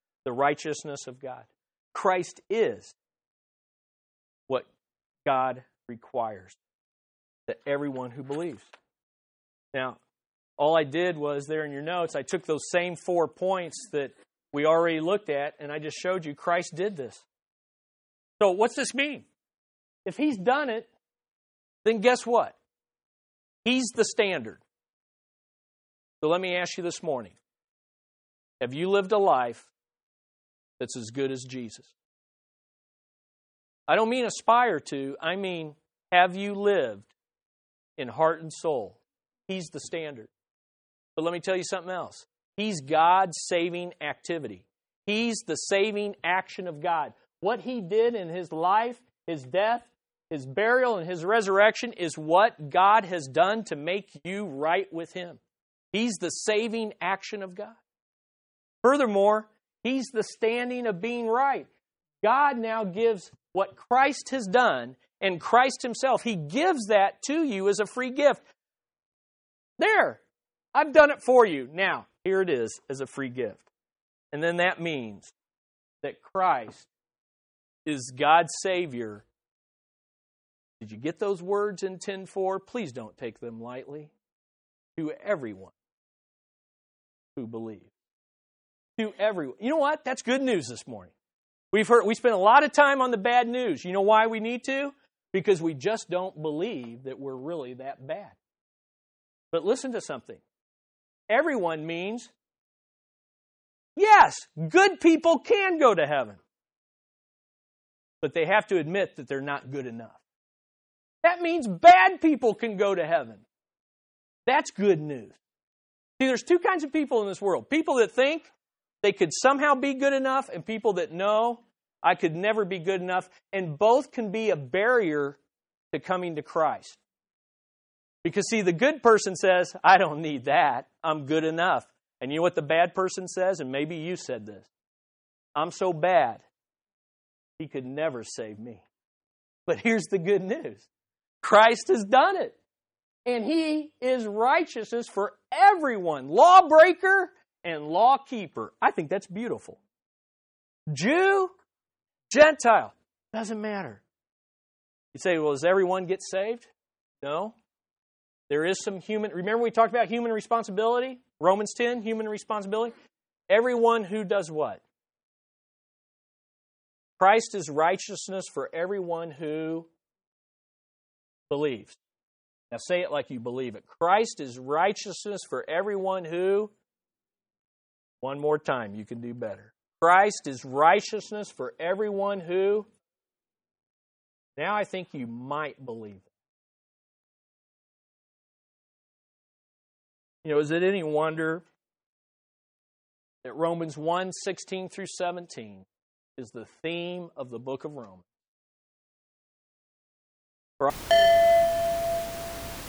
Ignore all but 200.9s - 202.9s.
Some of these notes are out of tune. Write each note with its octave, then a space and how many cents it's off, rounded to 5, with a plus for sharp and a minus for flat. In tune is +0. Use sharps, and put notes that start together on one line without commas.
E5 +40